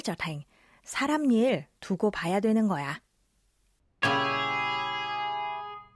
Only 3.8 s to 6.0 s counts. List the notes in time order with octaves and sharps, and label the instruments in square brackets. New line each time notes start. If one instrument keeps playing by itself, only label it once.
[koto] A#2 C#3 G3 [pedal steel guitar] E4 G4 C#5 [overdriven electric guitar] G#4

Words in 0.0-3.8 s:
trở thành 사람 일 두고 봐야 되는 거야.